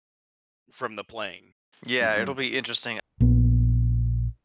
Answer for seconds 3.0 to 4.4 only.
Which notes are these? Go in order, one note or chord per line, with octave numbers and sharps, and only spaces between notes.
A#1 B3